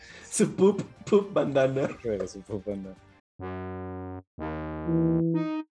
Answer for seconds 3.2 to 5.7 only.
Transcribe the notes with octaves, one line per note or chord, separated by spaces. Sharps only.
F#2
D#2
E3
D#4